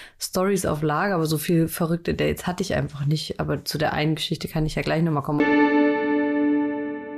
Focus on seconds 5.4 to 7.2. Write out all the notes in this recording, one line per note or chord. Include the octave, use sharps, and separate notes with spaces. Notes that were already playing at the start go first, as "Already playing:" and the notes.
Already playing: D4 A4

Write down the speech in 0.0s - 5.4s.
Stories auf Lager, aber so viele verrückte Dates hatte ich einfach nicht. Aber zu der einen Geschichte kann ich ja gleich nochmal kommen.